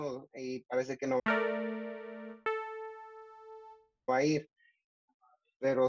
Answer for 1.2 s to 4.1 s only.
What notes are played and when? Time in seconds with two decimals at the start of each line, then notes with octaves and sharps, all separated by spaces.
1.26 A3 A#4 D5
2.46 A4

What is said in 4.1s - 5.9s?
va a ir. Pero